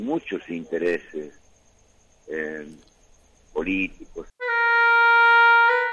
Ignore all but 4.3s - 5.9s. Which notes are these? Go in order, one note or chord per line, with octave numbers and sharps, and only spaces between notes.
B4
A#4
B4